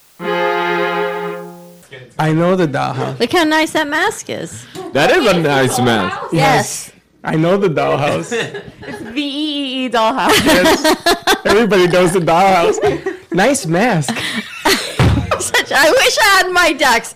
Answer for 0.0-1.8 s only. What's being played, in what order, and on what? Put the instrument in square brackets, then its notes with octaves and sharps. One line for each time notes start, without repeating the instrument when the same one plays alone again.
[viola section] F3 G#4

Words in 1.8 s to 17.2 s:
I know the dollhouse. Look how nice that mask is. That is a nice man. Yes. I know the dollhouse. The E EEE dollhouse. Yes. Everybody knows the dollhouse. Nice mask. Such, I wish I had my ducks.